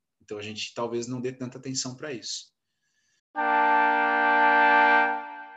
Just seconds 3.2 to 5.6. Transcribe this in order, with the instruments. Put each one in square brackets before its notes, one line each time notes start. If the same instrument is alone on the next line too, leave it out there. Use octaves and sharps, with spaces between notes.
[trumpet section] A#3 D4 G5 A5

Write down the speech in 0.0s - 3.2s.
Então a gente talvez não dê tanta atenção para isso.